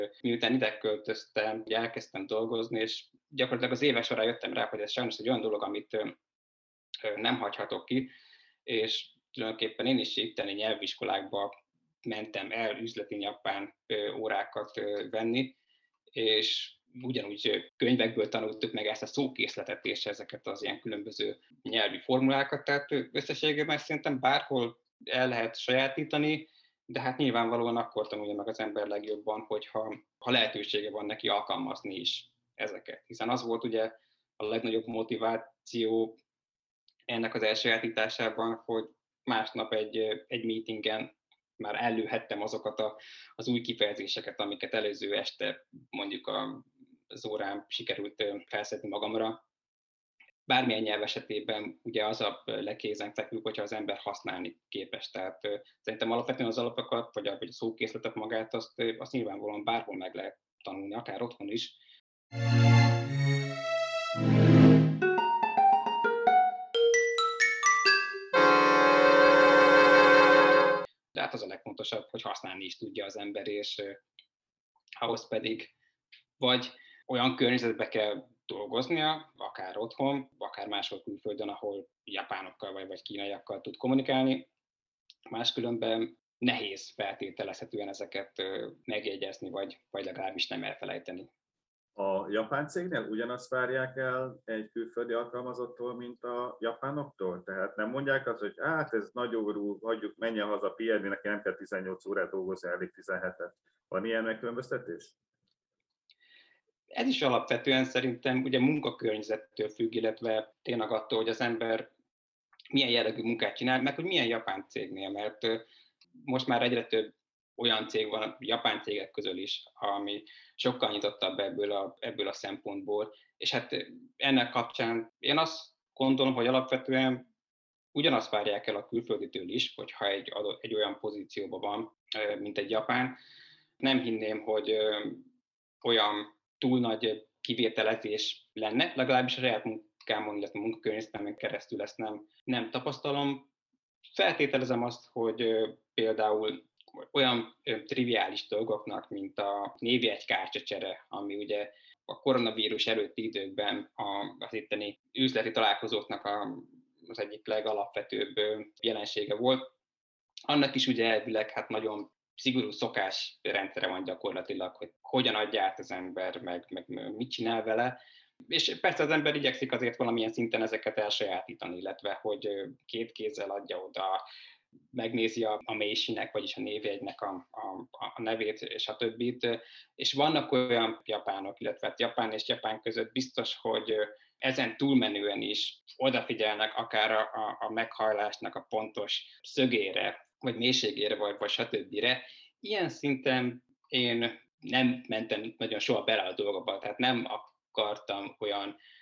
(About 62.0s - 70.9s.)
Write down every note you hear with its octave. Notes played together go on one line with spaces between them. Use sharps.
A#2 C#4 F5 A5 C7
C#3 A#6 C#7
E5
A#2 D#3 G#3 C4 E4
F#4
A#5
A5
G5
A#5
A#5
A#4
F#5
A#4
B6
E6
A6 A#6 C#7
D6 B6
G4 G6 G#6 E7
D3 E3 F#3 C#4 G#4 C5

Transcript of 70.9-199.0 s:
de hát az a legfontosabb, hogy használni is tudja az ember, és ahhoz pedig vagy olyan környezetbe kell dolgoznia, akár otthon, akár máshol külföldön, ahol japánokkal vagy, vagy kínaiakkal tud kommunikálni. Máskülönben nehéz feltételezhetően ezeket megjegyezni, vagy, vagy legalábbis nem elfelejteni. A japán cégnél ugyanazt várják el egy külföldi alkalmazottól, mint a japánoktól? Tehát nem mondják azt, hogy hát ez nagy órú, hagyjuk, menjen haza pihenni, neki nem kell 18 órát dolgozni, elég 17-et. Van ilyen megkülönböztetés? Ez is alapvetően szerintem ugye munkakörnyezettől függ, illetve tényleg attól, hogy az ember milyen jellegű munkát csinál, meg hogy milyen japán cégnél, mert most már egyre több olyan cég van, japán cégek közül is, ami sokkal nyitottabb ebből a, ebből a szempontból, és hát ennek kapcsán én azt gondolom, hogy alapvetően ugyanazt várják el a külfölditől is, hogyha egy, egy olyan pozícióban van, mint egy japán. Nem hinném, hogy olyan túl nagy kivételezés lenne, legalábbis a saját munkámon, illetve munkakörnyezetemen keresztül ezt nem, nem tapasztalom. Feltételezem azt, hogy például olyan triviális dolgoknak, mint a névjegykártyacsere, ami ugye a koronavírus előtti időkben az itteni üzleti találkozóknak a, az egyik legalapvetőbb jelensége volt. Annak is ugye elvileg hát nagyon szigorú szokás rendszere van gyakorlatilag, hogy hogyan adja át az ember, meg, meg mit csinál vele. És persze az ember igyekszik azért valamilyen szinten ezeket elsajátítani, illetve hogy két kézzel adja oda, megnézi a, a mélysinek, vagyis a névjegynek a, a, a nevét, és a többit. És vannak olyan japánok, illetve hát japán és japán között biztos, hogy ezen túlmenően is odafigyelnek akár a, a, a meghajlásnak a pontos szögére, vagy mélységére, vagy, vagy stb. Ilyen szinten én nem mentem nagyon soha bele a dolgokba, tehát nem akartam olyan